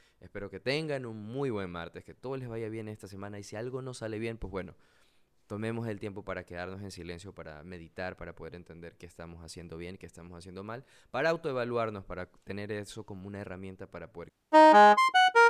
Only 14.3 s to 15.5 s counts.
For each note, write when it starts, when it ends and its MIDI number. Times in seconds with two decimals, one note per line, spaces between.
14.53 14.72 63
14.73 14.92 56
14.97 15.08 84
15.15 15.27 78
15.35 15.47 70